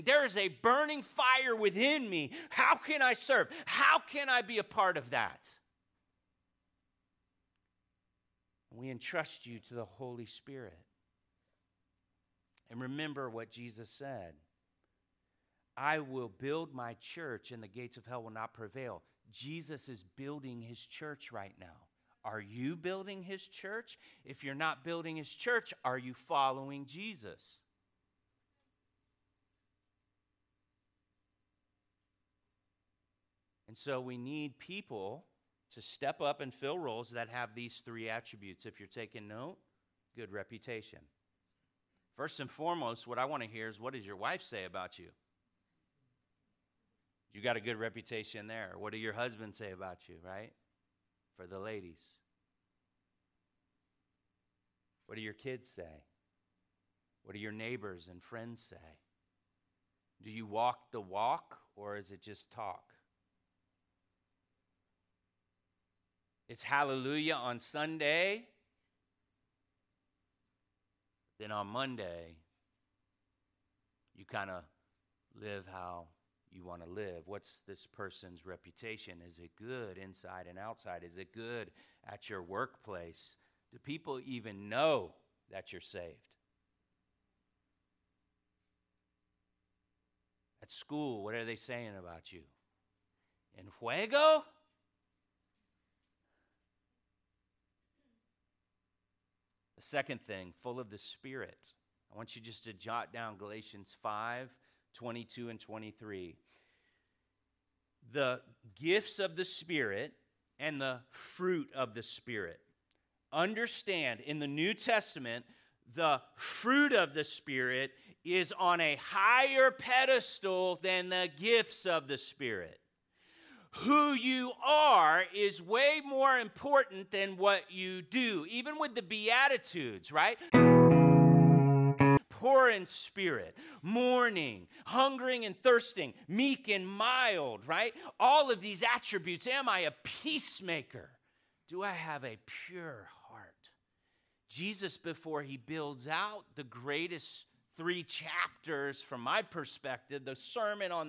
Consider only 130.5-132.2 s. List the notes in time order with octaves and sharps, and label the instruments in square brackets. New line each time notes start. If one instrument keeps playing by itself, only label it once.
[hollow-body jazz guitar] E2 E3 B3 [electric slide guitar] B2
[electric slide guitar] C#3
C#3